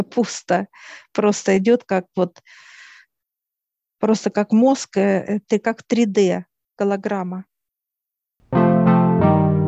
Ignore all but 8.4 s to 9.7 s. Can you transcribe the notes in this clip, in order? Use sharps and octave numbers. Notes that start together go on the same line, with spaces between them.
C3 F3 A3
C3 F3 A3
G2 D#3 G3